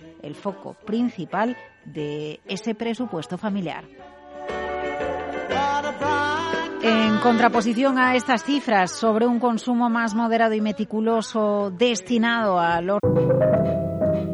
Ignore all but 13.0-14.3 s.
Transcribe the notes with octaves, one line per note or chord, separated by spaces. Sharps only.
C2 C3 D#3 F#3 B4
B4
C5
D#5
F#2 E3 G3 E5
F#2 E3 G3 D#5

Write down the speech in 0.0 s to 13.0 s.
el foco principal de ese presupuesto familiar. En contraposición a estas cifras sobre un consumo más moderado y meticuloso destinado a los